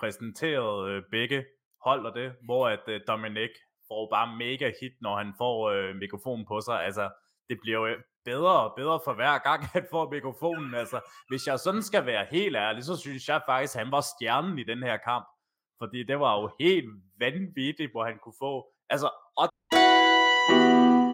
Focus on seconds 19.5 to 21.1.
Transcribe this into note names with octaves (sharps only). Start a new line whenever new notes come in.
E4 F#4 B4 F#5 B5
E3 B3 F#4 G4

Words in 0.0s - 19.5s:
præsenteret øh, begge hold og det, hvor at øh, Dominic får bare mega hit, når han får øh, mikrofonen på sig. Altså, det bliver jo bedre og bedre for hver gang, han får mikrofonen. Altså, hvis jeg sådan skal være helt ærlig, så synes jeg faktisk, at han var stjernen i den her kamp. Fordi det var jo helt vanvittigt, hvor han kunne få... Altså, og